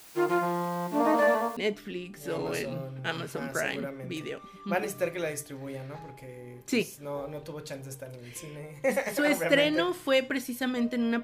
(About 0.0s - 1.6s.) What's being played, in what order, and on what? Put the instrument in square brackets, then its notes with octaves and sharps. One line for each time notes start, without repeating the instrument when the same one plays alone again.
[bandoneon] D#3 [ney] F4
[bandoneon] F3 [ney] F4
[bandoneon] F3
[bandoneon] A3 [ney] D4
[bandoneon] A#3
[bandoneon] A3 [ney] D#4
[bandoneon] A#3
[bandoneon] A3 [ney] D5
[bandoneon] A#3
A3
A#3